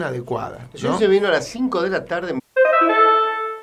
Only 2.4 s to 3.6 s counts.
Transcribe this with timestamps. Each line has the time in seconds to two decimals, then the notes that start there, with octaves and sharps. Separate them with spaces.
2.57 C5
2.65 D#5
2.73 E5
2.81 E4
2.89 A4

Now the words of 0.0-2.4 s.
adecuada. Yo ¿no? se vino a las 5 de la tarde en